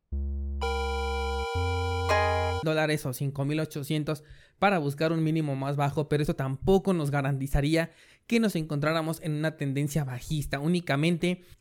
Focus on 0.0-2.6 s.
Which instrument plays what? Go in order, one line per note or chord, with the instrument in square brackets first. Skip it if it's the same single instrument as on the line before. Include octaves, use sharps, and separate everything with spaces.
[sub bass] C#2
[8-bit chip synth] A#4 G5 B5
[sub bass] F2
[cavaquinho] G#4 D#5 C6